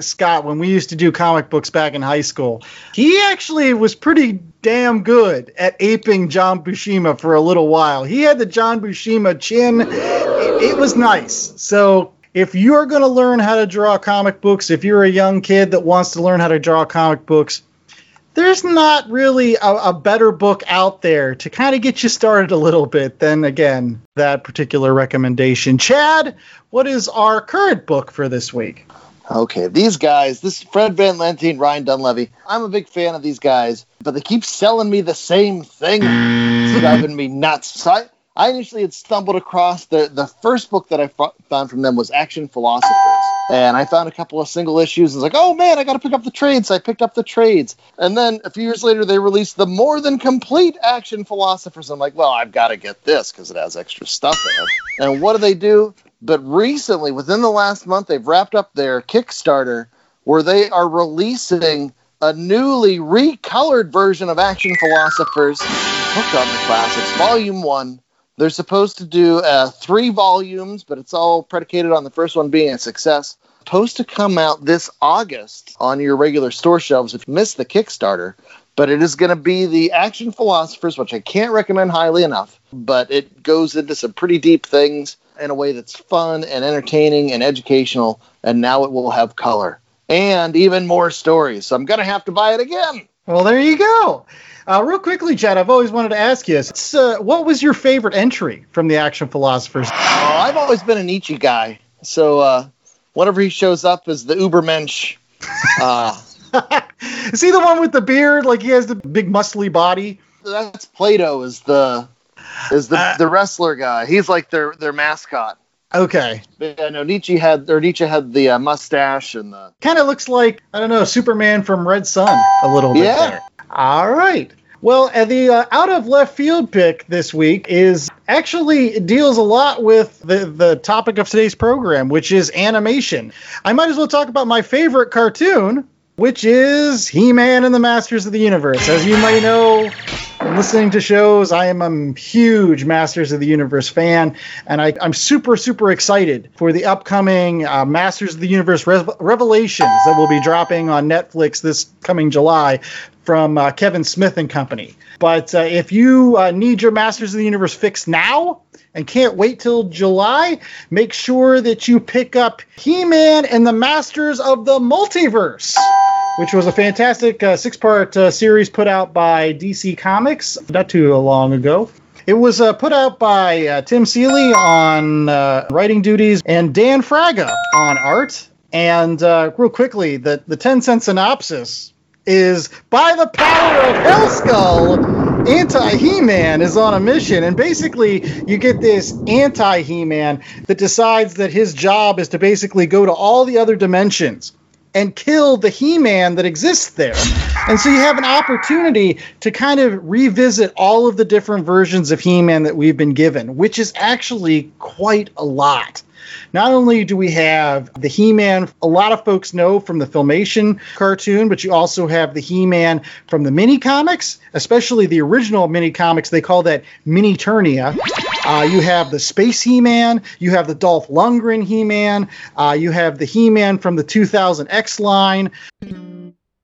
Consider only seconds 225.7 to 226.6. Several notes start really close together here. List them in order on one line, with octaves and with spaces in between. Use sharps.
G3 A#3 F3 D4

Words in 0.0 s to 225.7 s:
Scott, when we used to do comic books back in high school, he actually was pretty damn good at aping John Buscema for a little while. He had the John Buscema chin. It, it was nice. So if you're going to learn how to draw comic books, if you're a young kid that wants to learn how to draw comic books, there's not really a, a better book out there to kind of get you started a little bit than, again, that particular recommendation. Chad, what is our current book for this week? Okay, these guys, this is Fred Van Lente and Ryan Dunleavy. I'm a big fan of these guys, but they keep selling me the same thing. It's driving me nuts. So I, I initially had stumbled across the, the first book that I found from them was Action Philosophers. And I found a couple of single issues was like, oh man, I got to pick up the trades. So I picked up the trades. And then a few years later, they released the more than complete Action Philosophers. I'm like, well, I've got to get this because it has extra stuff in it. And what do they do? But recently, within the last month, they've wrapped up their Kickstarter where they are releasing a newly recolored version of Action Philosophers, Hooked on the Classics, Volume 1. They're supposed to do uh, three volumes, but it's all predicated on the first one being a success. Supposed to come out this August on your regular store shelves if you missed the Kickstarter. But it is going to be the Action Philosophers, which I can't recommend highly enough. But it goes into some pretty deep things in a way that's fun and entertaining and educational. And now it will have color and even more stories. So I'm going to have to buy it again. Well, there you go. Uh, real quickly, Chad, I've always wanted to ask you, uh, what was your favorite entry from the Action Philosophers? Oh, I've always been a Nietzsche guy. So uh, whenever he shows up as the Ubermensch, uh, Is he the one with the beard? Like he has the big muscly body? that's Plato is the is the, Uh, the wrestler guy. He's like their their mascot. Okay. But, yeah, no, Nietzsche had or Nietzsche had the uh, mustache and the Kind of looks like, I don't know, Superman from Red Sun a little bit Yeah. there. All right. Well, the uh, out of left field pick this week is actually deals a lot with the, the topic of today's program, which is animation. I might as well talk about my favorite cartoon, which is He Man and the Masters of the Universe. As you may know, listening to shows, I am a huge Masters of the Universe fan, and I, I'm super, super excited for the upcoming uh, Masters of the Universe Rev- Revelations that will be dropping on Netflix this coming July from uh, Kevin Smith and Company. But uh, if you uh, need your Masters of the Universe fix now and can't wait till July, make sure that you pick up He Man and the Masters of the Multiverse which was a fantastic uh, six part uh, series put out by DC Comics not too long ago. It was uh, put out by uh, Tim Seeley on uh, writing duties and Dan Fraga on art. And uh, real quickly, the, the 10 cent synopsis is by the power of Hellskull, anti He Man is on a mission. And basically, you get this anti He Man that decides that his job is to basically go to all the other dimensions and kill the He-Man that exists there. And so you have an opportunity to kind of revisit all of the different versions of He Man that we've been given, which is actually quite a lot. Not only do we have the He Man, a lot of folks know from the Filmation cartoon, but you also have the He Man from the mini comics, especially the original mini comics. They call that Mini Turnia. Uh, you have the Space He Man, you have the Dolph Lundgren He Man, uh, you have the He Man from the 2000 X line.